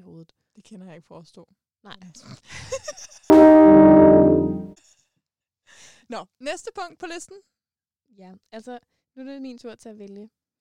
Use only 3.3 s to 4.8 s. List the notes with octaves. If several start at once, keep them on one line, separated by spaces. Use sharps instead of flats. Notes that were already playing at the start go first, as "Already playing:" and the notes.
Already playing: D#4 G4
F2 D3 G3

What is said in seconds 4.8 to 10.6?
Nå, næste punkt på listen. Ja, altså, nu er det min tur til at vælge.